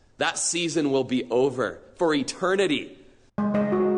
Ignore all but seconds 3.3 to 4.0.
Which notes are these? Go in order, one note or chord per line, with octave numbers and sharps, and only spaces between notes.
G#3
G#3 D#5
F#4